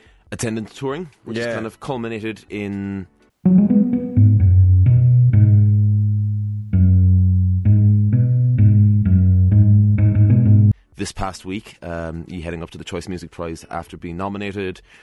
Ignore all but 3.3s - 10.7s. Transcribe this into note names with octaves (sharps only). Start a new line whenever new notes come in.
F#3
G#3
B3
B3
G#2
F#2
B2
G#2
F#2
G#2
B2
G#2
F#2
G#2
G#2
G#2
B2
G#2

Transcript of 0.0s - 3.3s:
attendance touring, which is Yeah. kind of culminated in